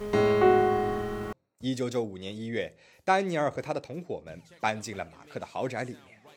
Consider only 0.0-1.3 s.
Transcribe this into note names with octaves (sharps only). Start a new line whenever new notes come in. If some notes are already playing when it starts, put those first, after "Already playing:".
Already playing: G#3
A2 G#3
F#4